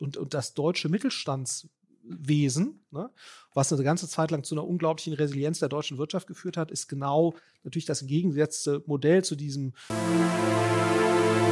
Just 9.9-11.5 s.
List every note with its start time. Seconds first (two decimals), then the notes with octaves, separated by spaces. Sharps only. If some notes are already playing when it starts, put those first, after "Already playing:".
Already playing: A2 F3 E4
10.01 F4
10.42 A4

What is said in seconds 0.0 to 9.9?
Und, und das deutsche Mittelstands Wesen, ne, was eine ganze Zeit lang zu einer unglaublichen Resilienz der deutschen Wirtschaft geführt hat, ist genau natürlich das entgegengesetzte Modell zu diesem